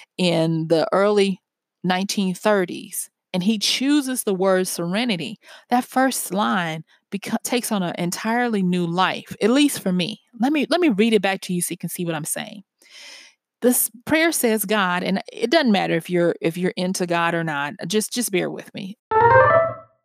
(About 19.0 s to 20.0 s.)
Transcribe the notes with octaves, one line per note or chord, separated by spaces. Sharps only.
A4
A#4
C5
D5
E5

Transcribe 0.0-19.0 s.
in the early 1930s, and he chooses the word serenity, that first line beca- takes on an entirely new life, at least for me. Let me let me read it back to you so you can see what I'm saying. This prayer says God, and it doesn't matter if you're if you're into God or not. Just just bear with me.